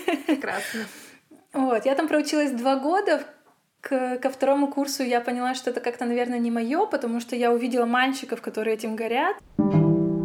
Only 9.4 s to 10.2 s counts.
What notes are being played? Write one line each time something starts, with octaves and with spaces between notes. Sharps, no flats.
G3
E3